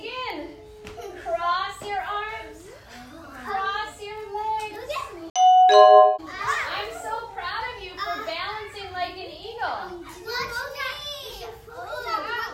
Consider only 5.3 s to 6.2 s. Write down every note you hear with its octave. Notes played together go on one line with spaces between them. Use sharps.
F#5
G#4 D#5 F#5 C6